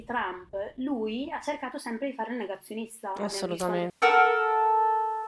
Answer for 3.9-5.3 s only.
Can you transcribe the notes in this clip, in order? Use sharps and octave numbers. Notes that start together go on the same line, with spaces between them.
A4 A#4 F#5 E6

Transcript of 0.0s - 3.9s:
Trump, lui ha cercato sempre di fare il negazionista Assolutamente.